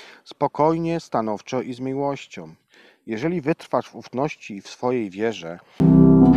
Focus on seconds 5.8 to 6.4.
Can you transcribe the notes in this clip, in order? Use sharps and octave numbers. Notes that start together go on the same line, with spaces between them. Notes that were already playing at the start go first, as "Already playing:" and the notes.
Already playing: C2 C3 E3
B3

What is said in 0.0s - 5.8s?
spokojnie, stanowczo i z miłością. Jeżeli wytrwasz w ufności i w swojej wierze,